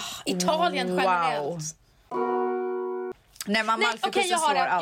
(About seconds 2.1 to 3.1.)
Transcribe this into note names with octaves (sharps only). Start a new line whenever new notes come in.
B3 F#4 A#4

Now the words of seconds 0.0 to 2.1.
Italien Wow. generellt.